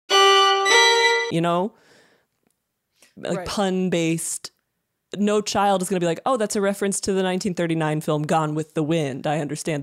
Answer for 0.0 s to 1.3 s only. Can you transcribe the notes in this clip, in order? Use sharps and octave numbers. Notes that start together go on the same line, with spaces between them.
G4 F#6
A#4 B6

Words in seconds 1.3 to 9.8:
you know? Like Right. pun based. No child is going to be like, oh, that's a reference to the 1939 film Gone with the Wind. I understand